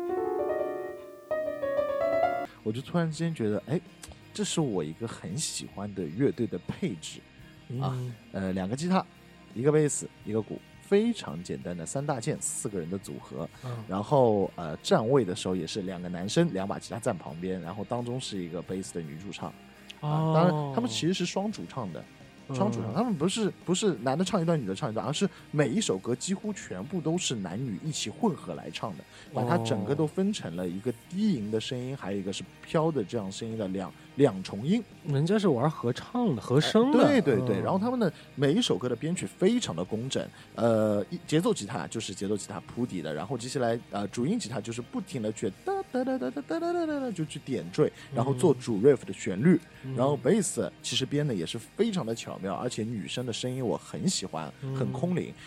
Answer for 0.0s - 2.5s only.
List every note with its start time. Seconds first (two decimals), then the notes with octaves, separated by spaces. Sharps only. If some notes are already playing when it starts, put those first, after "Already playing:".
Already playing: F4
0.09 F#4
0.17 A4
0.24 G#4
0.39 D5
0.49 D#5
0.59 D5
1.31 D#5
1.46 D5
1.62 C#5
1.77 D5
1.89 C#5
2.01 E5
2.12 E5
2.23 F5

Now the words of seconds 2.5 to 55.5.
我就突然之间觉得，哎，这是我一个很喜欢的乐队的配置。啊嗯呃，两个吉他，一个贝斯，一个鼓，非常简单的三大件，四个人的组合。嗯然后呃，站位的时候也是两个男生，两把吉他站旁边，然后当中是一个贝斯的女主唱。啊，哦，当然他们其实是双主唱的，双主唱，嗯他们不是不是男的唱一段，女的唱一段，而是每一首歌几乎全部都是男女一起混合来唱的，把它整个都分成了一个低吟的声音，还有一个是飘的这样声音的两两重音。人家是玩合唱的、和声的，对对对，嗯然后他们的每一首歌的编曲非常的工整，呃，一节奏吉他就是节奏吉他铺底的，然后接下来呃主音吉他就是不停的去哒哒哒哒哒哒哒哒哒哒就去点缀，然后做主 riff 的旋律，嗯然后贝斯其实编的也是非常的巧妙，而且女生的声音我很喜欢，很空灵。